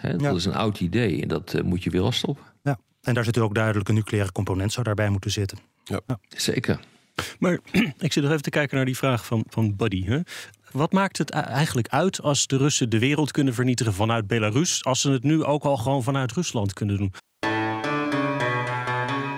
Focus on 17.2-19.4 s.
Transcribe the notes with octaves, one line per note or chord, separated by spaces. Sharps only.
A2
D3
C#3
B2
B2
B2
C#3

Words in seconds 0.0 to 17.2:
Hè? Dat Ja. is een oud idee en dat moet je weer afstoppen. Ja. En daar zit ook duidelijk een nucleaire component zou daarbij moeten zitten. Zeker. Maar ik zit nog even te kijken naar die vraag van, van Buddy. Hè? Wat maakt het eigenlijk uit als de Russen de wereld kunnen vernietigen vanuit Belarus, als ze het nu ook al gewoon vanuit Rusland kunnen doen?